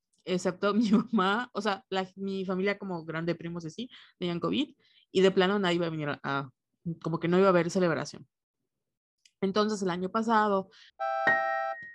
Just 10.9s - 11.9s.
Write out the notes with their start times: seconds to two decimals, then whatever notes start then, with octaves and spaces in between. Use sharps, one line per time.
11.00 E5 G5
11.27 A#6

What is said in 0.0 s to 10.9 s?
excepto mi mamá, o sea, mi familia como grande primos así, tenían COVID, y de plano nadie iba a venir a, como que no iba a haber celebración. Entonces el año pasado,